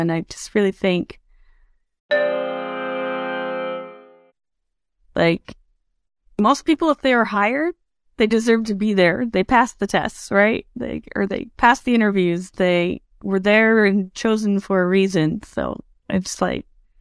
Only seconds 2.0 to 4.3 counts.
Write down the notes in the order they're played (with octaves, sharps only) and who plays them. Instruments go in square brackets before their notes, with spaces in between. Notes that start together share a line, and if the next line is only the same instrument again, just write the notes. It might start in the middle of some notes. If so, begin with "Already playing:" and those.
[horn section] F3 G#3 C4 [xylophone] D5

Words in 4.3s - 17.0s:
like, most people, if they are hired, they deserve to be there. They passed the tests, right? They, or they passed the interviews. They were there and chosen for a reason. So it's like